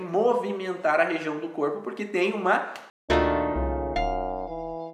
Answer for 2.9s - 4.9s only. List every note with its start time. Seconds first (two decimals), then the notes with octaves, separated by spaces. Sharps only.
3.10 D2 A#2 D#3 A3 D4 D#4 F4 F#4
3.56 C2 C#3
3.96 D#1 F#2 F5
4.48 E3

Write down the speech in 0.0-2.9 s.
movimentar a região do corpo porque tem uma